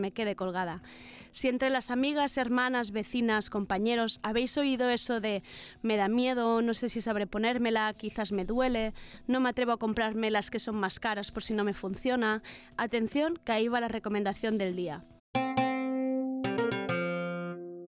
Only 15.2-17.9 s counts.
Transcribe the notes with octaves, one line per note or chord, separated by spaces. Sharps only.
C4
C4
G3
A#3
G3
F3